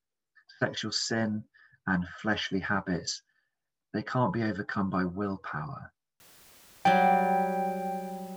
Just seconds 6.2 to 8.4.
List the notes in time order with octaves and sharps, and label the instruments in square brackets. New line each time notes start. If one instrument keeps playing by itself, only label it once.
[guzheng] F#3 G3 [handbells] G5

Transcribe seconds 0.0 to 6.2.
Sexual sin and fleshly habits, they can't be overcome by willpower.